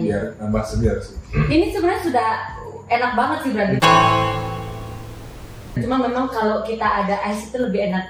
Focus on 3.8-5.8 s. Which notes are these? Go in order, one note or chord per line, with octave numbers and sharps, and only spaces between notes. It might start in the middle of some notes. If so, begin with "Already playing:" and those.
A2 E3 C4 C#5 G#5